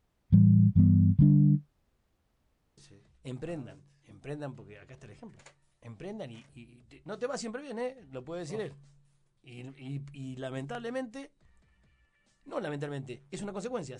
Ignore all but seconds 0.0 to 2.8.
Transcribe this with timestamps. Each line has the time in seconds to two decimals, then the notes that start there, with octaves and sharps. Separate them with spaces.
0.32 A2 E3 G3
0.75 G2 E3 G3 B3
1.19 D3 G3 D4